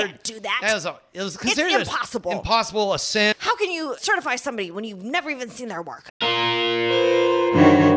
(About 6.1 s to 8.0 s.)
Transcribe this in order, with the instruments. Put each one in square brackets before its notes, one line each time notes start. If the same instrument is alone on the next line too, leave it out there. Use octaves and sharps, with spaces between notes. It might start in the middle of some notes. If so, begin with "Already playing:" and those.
[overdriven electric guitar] F4 A#4
[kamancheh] B4 C5
[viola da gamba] G2 E3 C#5 [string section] D#3 [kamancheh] F#4 C5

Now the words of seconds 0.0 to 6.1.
You can't do that. It was, a- it was considered a- impossible. impossible, a sin. How can you certify somebody when you've never even seen their work?